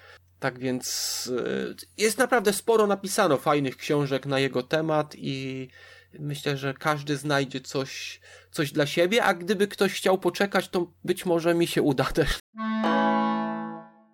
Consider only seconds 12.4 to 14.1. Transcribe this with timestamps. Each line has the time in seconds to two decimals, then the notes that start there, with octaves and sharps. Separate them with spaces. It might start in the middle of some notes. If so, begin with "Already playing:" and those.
12.57 A3
12.84 E3 C#4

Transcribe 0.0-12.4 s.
Tak więc y, jest naprawdę sporo napisano fajnych książek na jego temat i myślę, że każdy znajdzie coś, coś dla siebie, a gdyby ktoś chciał poczekać, to być może mi się uda też